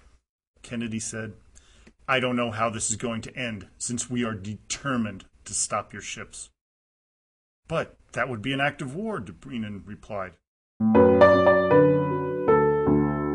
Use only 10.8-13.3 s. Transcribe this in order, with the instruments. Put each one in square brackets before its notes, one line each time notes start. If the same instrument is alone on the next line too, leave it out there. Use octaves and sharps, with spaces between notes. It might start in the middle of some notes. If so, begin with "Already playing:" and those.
Already playing: [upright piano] A2
F#2 B4
D5
F#2
D5
D3 B4
F#3
D2 A4
D2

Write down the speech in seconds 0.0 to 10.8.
Kennedy said, I don't know how this is going to end, since we are determined to stop your ships. But that would be an act of war, Dobrynin replied.